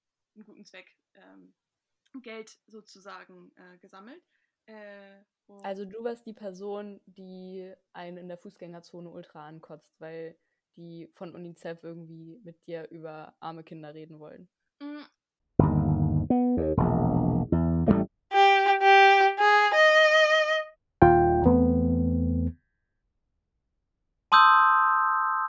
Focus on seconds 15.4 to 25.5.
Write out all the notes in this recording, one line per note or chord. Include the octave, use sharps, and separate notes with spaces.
G1 D#2
B3
D#2
E1 A#1
E2
A1 E3 G3 A3
G4
G4
G#4
D#5
D#1 D#2 F4 G5
E2 A3 B3 C4
A5 C6 D#6 E6 G6